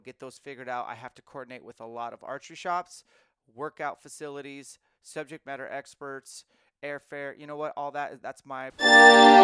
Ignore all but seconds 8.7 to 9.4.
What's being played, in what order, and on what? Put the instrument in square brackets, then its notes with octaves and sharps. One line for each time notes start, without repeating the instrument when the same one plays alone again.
[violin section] A#3 D4 G4 A6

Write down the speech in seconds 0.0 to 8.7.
get those figured out. I have to coordinate with a lot of archery shops, workout facilities, subject matter experts airfare, you know what, all that that's my